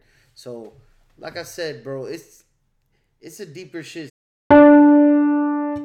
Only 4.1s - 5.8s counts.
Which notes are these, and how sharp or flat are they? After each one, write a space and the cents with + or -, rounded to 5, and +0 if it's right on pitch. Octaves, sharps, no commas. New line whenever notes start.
D4 -5 D5 +0